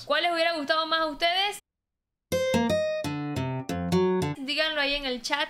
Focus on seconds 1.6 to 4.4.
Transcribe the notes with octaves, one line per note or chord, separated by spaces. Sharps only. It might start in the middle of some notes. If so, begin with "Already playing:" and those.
C5
A#3
D#5
D3
C3
F2
F#3
D3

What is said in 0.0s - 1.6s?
¿Cuál les hubiera gustado más a ustedes?